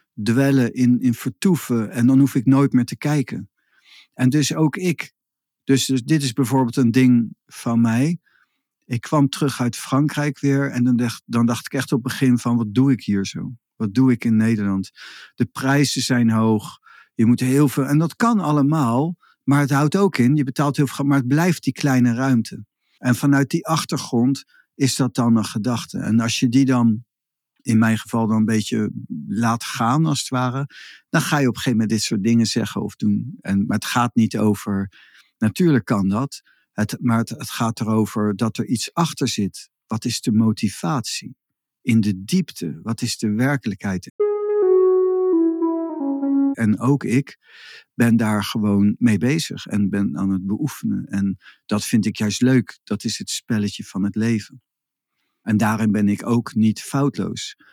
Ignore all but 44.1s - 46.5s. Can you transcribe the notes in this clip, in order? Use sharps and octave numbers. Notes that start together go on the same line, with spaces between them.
G#4
G#4
F#4
E4
E4
D#4
C#4
C#4